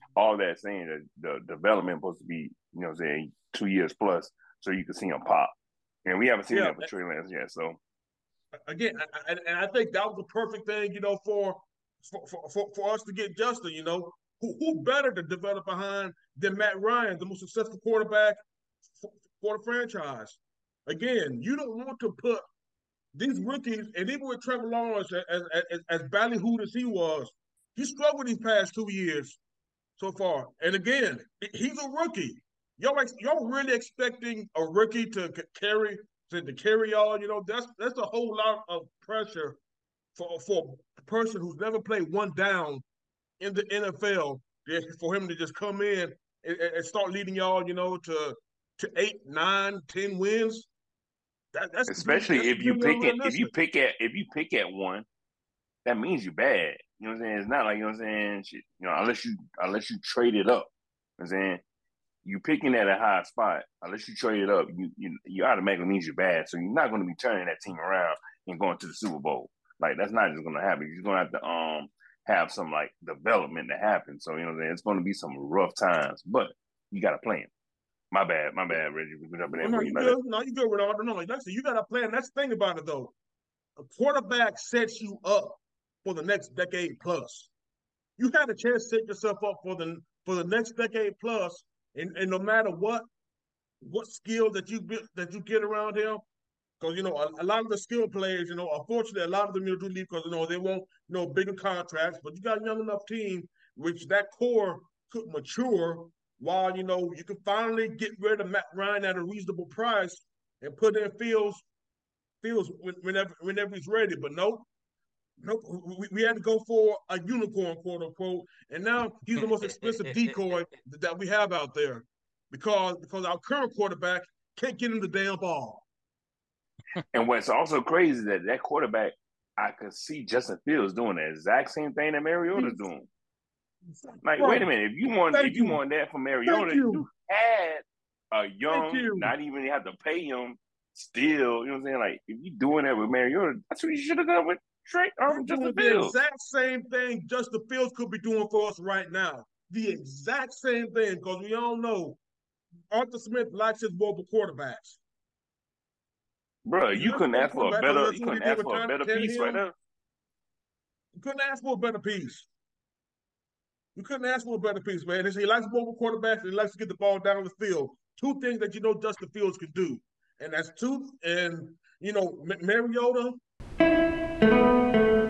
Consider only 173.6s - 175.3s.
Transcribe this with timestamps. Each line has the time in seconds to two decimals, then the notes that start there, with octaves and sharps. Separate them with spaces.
173.80 E4
174.42 A3
174.51 B3
174.94 A3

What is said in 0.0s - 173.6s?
all that saying that the development supposed to be, you know, say two years plus, so you can see him pop, and we haven't seen yeah, that for Trey Lance yet. So again, and I think that was the perfect thing, you know, for for, for, for us to get Justin. You know, who, who better to develop behind than Matt Ryan, the most successful quarterback for, for the franchise? Again, you don't want to put these rookies, and even with Trevor Lawrence, as, as, as ballyhooed as he was, he struggled these past two years so far. And again, he's a rookie. Y'all, y'all really expecting a rookie to carry to, to carry y'all? You know, that's that's a whole lot of pressure for for a person who's never played one down in the NFL for him to just come in and, and start leading y'all, you know, to to eight, nine, ten wins. That, that's especially that's if you pick it if you pick at if you pick at one, that means you're bad. You know what I'm saying? It's not like you know what I'm saying. Shit, you know, unless you unless you trade it up. You know what I'm saying you picking at a high spot. Unless you trade it up, you you, you automatically means you're bad. So you're not going to be turning that team around and going to the Super Bowl. Like that's not just going to happen. You're going to have to um have some like development to happen. So you know it's going to be some rough times, but you got a plan. My bad, my bad, Reggie. We been jumping in. No, you good. No, you good, Ronaldo. No, like I said, you got a plan. That's the thing about it, though. A quarterback sets you up for the next decade plus. You had a chance to set yourself up for the for the next decade plus, and, and no matter what what skill that you that you get around him, because you know a, a, lot of the skill players, you know, unfortunately, a lot of them you do leave because you know they want you know bigger contracts. But you got a young enough team which that core could mature while you know you can finally get rid of Matt Ryan at a reasonable price and put in Fields Fields whenever whenever he's ready. But no, Nope. We, we had to go for a unicorn, quote unquote, and now he's the most expensive decoy that we have out there, because because our current quarterback can't get him the damn ball. And what's also crazy is that that quarterback, I could see Justin Fields doing the exact same thing that Mariota's doing. Like, wait a minute, if you want Thank if you, you want that from Mariota, you. you. had a young, you. not even have to pay him. Still, you know what I'm saying? Like, if you doing that with Mariota, that's what you should have done with Trey um, Justin Fields. The exact same thing Justin Fields could be doing for us right now. The exact same thing, because we all know Arthur Smith likes his mobile quarterbacks. Bro, you, couldn't ask for a better. You couldn't ask for a better piece right now. You couldn't ask for a better piece. You couldn't ask for a better piece, man. He likes mobile quarterbacks and he likes to get the ball down the field. Two things that you know Justin Fields can do, and that's two. And you know Mariota